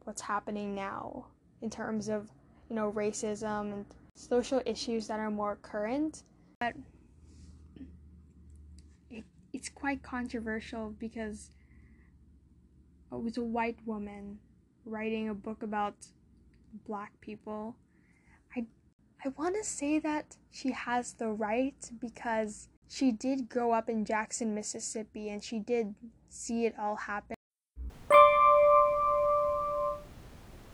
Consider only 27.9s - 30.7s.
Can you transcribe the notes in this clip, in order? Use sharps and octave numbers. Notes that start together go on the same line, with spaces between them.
D5 C6 D6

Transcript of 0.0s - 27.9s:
what's happening now in terms of you know racism and social issues that are more current but it, it's quite controversial because it was a white woman writing a book about black people. I I want to say that she has the right because she did grow up in Jackson, Mississippi, and she did see it all happen.